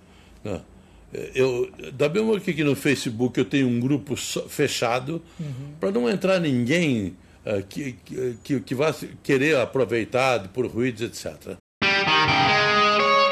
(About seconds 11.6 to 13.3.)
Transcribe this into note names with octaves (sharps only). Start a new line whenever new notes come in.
G3
D#3
C#3 G5
G#3
C#5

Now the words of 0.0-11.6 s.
Não. Eu, da mesma que aqui no Facebook eu tenho um grupo fechado, uhum. para não entrar ninguém que, que, que vá querer aproveitar por ruídos, etc.